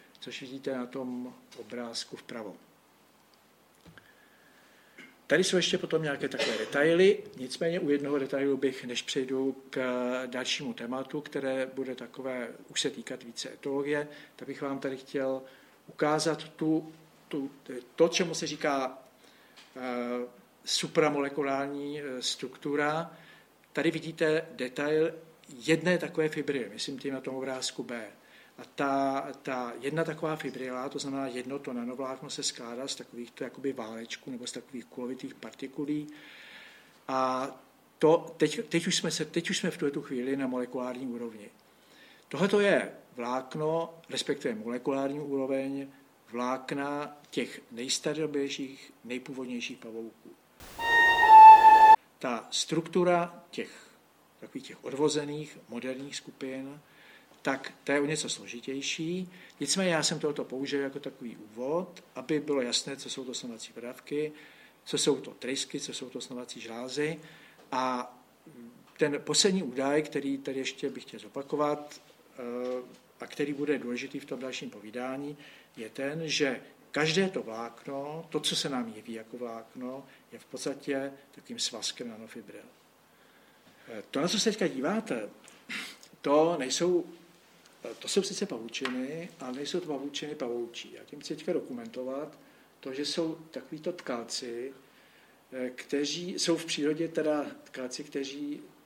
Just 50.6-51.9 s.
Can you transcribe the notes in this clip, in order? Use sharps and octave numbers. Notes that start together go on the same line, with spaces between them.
A#5
A5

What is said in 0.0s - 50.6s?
což vidíte na tom obrázku vpravo. Tady jsou ještě potom nějaké takové detaily, nicméně u jednoho detailu bych, než přejdu k dalšímu tématu, které bude takové, už se týkat více etologie, tak bych vám tady chtěl ukázat tu, tu, to, čemu se říká eh, supramolekulární eh, struktura. Tady vidíte detail jedné takové fibrily, myslím tím na tom obrázku B. Ta, ta jedna taková fibrila, to znamená jedno to nanovlákno, se skládá z takovýchto jakoby válečků nebo z takových kulovitých partikulí. A to, teď, teď, už jsme se, teď už jsme v tuto chvíli na molekulární úrovni. Tohle je vlákno, respektive molekulární úroveň vlákna těch nejstarobějších, nejpůvodnějších pavouků